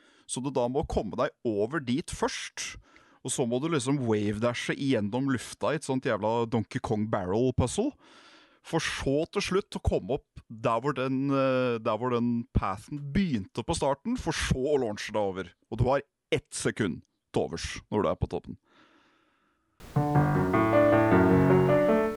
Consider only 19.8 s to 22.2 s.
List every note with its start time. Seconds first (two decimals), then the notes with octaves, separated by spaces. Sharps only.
19.96 D3
20.15 G1
20.35 F#2
20.53 A2
20.73 D4
20.92 A2
21.11 F#2
21.30 F#1
21.50 F#3
21.69 D4
21.88 A3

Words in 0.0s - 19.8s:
Så du da må komme deg over dit først. Og så må du liksom wavedashe gjennom lufta i et sånt jævla Donkey Kong Barrel-puzzle. For så til slutt å komme opp der hvor, den, eh, der hvor den pathen begynte på starten, for så å launche deg over. Og du har ett sekund til overs når du er på toppen.